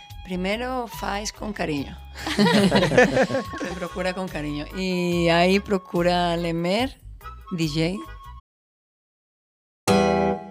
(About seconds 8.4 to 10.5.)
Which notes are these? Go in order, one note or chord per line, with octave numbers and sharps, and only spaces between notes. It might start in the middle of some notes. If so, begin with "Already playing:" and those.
E2 G3 B4 G#5